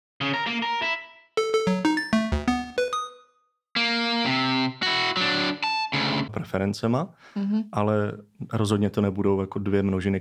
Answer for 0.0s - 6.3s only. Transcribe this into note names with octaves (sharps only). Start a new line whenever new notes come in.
C#3
A#4
A#3
A#4
E4
A4
A4
F#3
D#4
A6
A3
D2
B3
B4
D#6
A#3
C3
E4 F#4
F#3 D4
A5
D2 C#3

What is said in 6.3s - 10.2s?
preferencema, mm-hmm. ale rozhodně to nebudou jako dvě množiny,